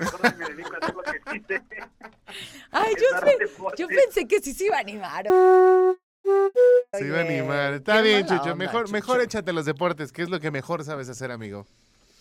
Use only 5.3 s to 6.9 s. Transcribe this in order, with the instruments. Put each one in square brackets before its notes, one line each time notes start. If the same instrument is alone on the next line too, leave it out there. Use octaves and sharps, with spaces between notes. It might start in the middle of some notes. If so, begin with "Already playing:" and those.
Already playing: [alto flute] F#4
G4
B4